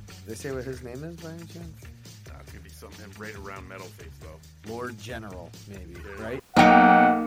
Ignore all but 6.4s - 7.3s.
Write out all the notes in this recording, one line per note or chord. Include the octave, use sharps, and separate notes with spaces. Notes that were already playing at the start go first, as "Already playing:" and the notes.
B1 A#3 D#4 F#5 G5 C#7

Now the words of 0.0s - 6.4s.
Did they say what his name is by any chance? It's gonna be something right around metal face though. Lord General, maybe, right?